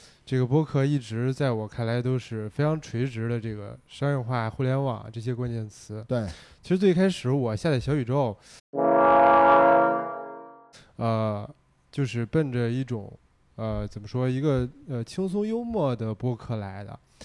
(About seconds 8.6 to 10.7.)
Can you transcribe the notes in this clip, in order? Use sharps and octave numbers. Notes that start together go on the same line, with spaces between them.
C#3 E3 A#3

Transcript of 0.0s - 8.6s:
这个播客一直在我看来都是非常垂直的这个商业化、互联网这些关键词。对，其实最开始我下载小宇宙，